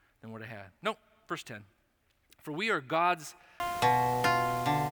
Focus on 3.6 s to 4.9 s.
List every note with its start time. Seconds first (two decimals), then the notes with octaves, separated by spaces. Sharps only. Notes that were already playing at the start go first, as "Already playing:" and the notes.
Already playing: F4
3.82 B2
4.24 F4
4.66 D3